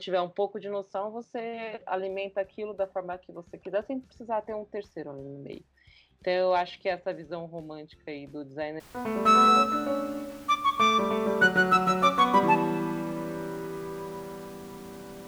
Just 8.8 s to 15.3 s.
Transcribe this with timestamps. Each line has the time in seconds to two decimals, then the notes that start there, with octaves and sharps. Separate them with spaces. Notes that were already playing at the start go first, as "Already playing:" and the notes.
8.94 B3
9.05 A3
9.16 G3
9.25 A3 E6
9.35 B3
9.46 B3
9.56 C#4
9.72 D4
9.86 C#4
10.49 D6
10.64 C#6
10.79 A3 D6
10.99 G3
11.11 A3
11.26 G3
11.41 F#3 F#6
11.56 F#3 F#6
11.71 F#3 E6
11.87 F#3 E6
12.02 C#4 D6
12.18 B3 C#6
12.33 G3 B5
12.43 E3
12.48 A5